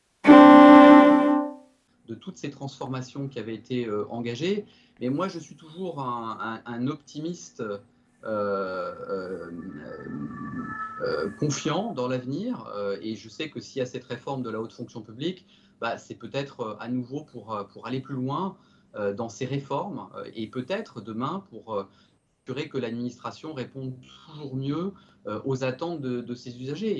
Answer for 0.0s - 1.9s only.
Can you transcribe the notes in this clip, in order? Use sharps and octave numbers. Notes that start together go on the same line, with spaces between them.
C4 D4